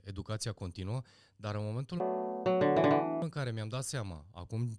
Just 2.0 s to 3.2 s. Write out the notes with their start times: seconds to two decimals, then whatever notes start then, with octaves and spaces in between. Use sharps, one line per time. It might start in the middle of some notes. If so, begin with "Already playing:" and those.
Already playing: F#3 A3 B3 D4
2.46 F#3
2.61 D3
2.76 E3
2.84 D3
2.91 E3